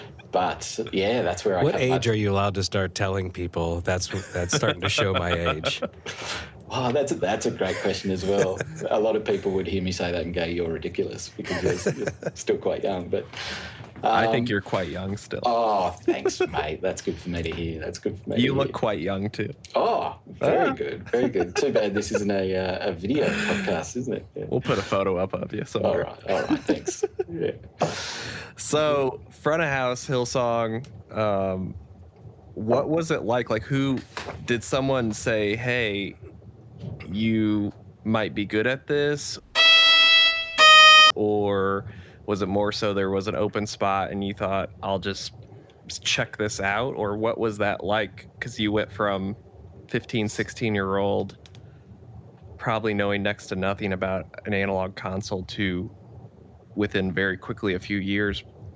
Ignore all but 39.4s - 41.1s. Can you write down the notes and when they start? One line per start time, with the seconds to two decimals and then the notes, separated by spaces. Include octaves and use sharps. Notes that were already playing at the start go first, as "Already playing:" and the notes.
39.55 E5
40.58 D#5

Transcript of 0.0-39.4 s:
but yeah, that's where I. what age are you allowed to start telling people? That's that's starting to show my age. Oh, that's a, that's a great question as well. a lot of people would hear me say that and go, "You're ridiculous," because you're, you're still quite young. But I think um, you're quite young still. Oh, thanks, mate. That's good for me to hear. That's good for me. you look hear. quite young too. Oh, very Ah. good, very good. Too bad this isn't a uh, a video podcast, isn't it? Yeah. We'll put a photo up of you All somewhere. right, all right. Thanks. Yeah. So, front of house, Hillsong, um, what was it like? Like, who did someone say, hey, you might be good at this?